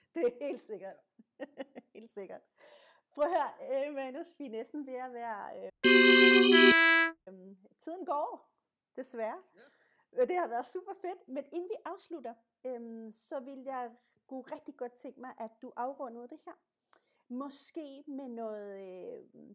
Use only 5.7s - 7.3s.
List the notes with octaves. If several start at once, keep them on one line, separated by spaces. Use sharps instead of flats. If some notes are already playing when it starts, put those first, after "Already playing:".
B3 F#4 G4 C5
E4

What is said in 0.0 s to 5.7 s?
Det er helt sikkert. helt sikkert. Prøv at høre, øh, Manus, vi er næsten ved at være...